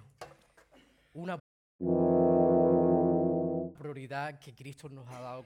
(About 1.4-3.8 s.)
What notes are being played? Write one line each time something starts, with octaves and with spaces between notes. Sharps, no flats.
F2 D#3 E3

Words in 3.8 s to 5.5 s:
prioridad que Cristo nos ha dado